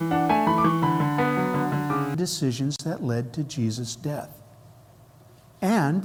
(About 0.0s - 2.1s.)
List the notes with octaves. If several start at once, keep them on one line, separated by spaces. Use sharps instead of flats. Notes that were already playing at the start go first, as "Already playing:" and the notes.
Already playing: E3
D4 F#5
A3 G#5
E3 B5
D6
E3 C#6
D3 B5
D3
B3
F#3
D3
D3
C#3 D6